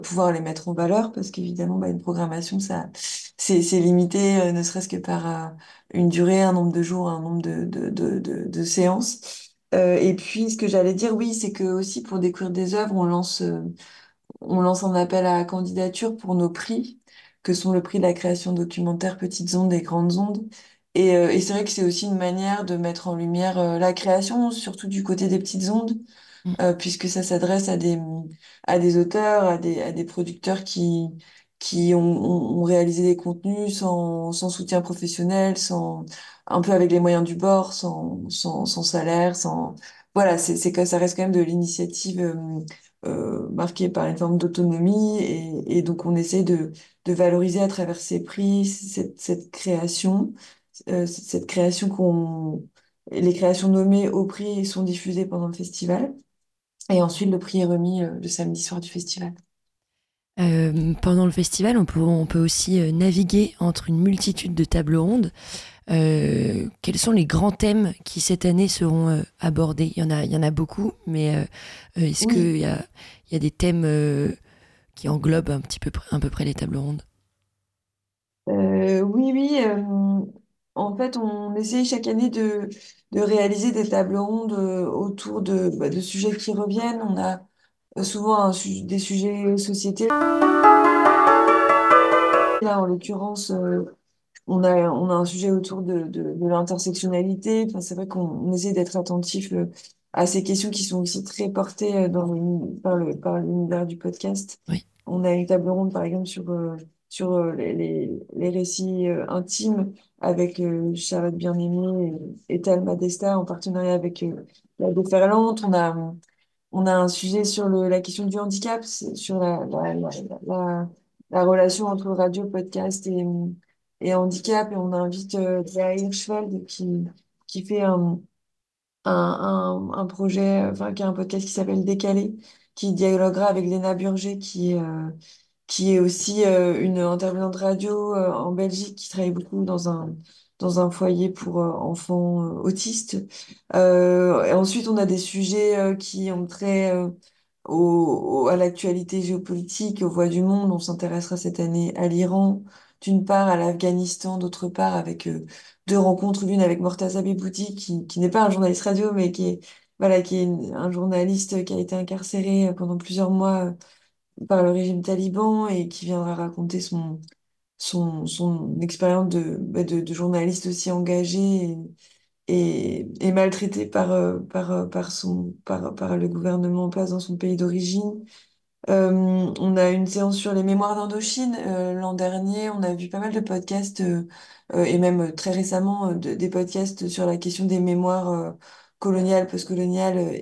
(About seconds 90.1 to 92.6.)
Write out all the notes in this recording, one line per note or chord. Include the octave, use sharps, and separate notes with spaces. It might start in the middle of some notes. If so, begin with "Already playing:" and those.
Already playing: D4
E4
D4 F#4
E4 G#4
E4
D4 F#4
A4 C#5
A4 C#5
C#5 E5
B4 D5
B4 D5
C#5 E5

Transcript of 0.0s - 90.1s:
pouvoir les mettre en valeur parce qu'évidemment, bah, une programmation, ça, c'est, c'est limité, euh, ne serait-ce que par euh, une durée, un nombre de jours, un nombre de, de, de, de, séances. Euh, et puis, ce que j'allais dire, oui, c'est que aussi pour découvrir des œuvres, on lance, euh, on lance un appel à candidature pour nos prix, que sont le prix de la création documentaire Petites ondes et Grandes ondes. Et, euh, et c'est vrai que c'est aussi une manière de mettre en lumière euh, la création, surtout du côté des petites ondes, Mm. euh, puisque ça s'adresse à des, à des auteurs, à des, à des producteurs qui, qui ont, ont, réalisé des contenus sans, sans soutien professionnel, sans, un peu avec les moyens du bord, sans, sans, sans salaire, sans, voilà, c'est, c'est que ça reste quand même de l'initiative, euh, marquée par une forme d'autonomie et, et donc on essaie de, de valoriser à travers ces prix cette, cette création, euh, cette création qu'on, les créations nommées au prix sont diffusées pendant le festival. Et ensuite, le prix est remis euh, le samedi soir du festival. Euh, pendant le festival, on peut, on peut aussi euh, naviguer entre une multitude de tables rondes. Euh, quels sont les grands thèmes qui cette année seront euh, abordés? Il y en a, il y en a beaucoup, mais est-ce Oui. qu'il y a, il y a des thèmes qui englobent un petit peu, un peu près les tables rondes? Oui, oui. en fait, on essaye chaque année de, de réaliser des tables rondes autour de, bah, de sujets qui reviennent. On a souvent un su- des sujets société.